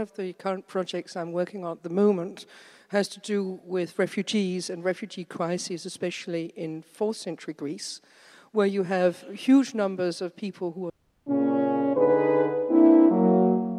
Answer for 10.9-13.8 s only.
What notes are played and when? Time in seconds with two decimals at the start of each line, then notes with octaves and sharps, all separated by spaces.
11.28 A#2 C#3 C#4
11.96 D3 D#4 G#4 B4
12.70 A#3 C4 D4 E4
13.10 F#3 A#3